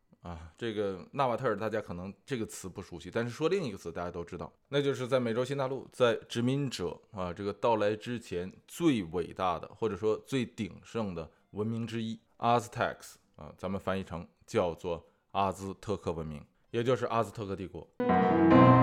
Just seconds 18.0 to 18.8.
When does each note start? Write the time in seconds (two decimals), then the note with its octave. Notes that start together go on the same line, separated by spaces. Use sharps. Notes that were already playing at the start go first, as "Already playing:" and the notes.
Already playing: B3
18.09 F#2
18.30 E3
18.51 B1 C4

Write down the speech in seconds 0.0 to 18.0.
啊，这个纳瓦特尔大家可能这个词不熟悉，但是说另一个词大家都知道，那就是在美洲新大陆在殖民者啊这个到来之前最伟大的或者说最鼎盛的文明之一——阿兹特克啊，咱们翻译成叫做阿兹特克文明，也就是阿兹特克帝国。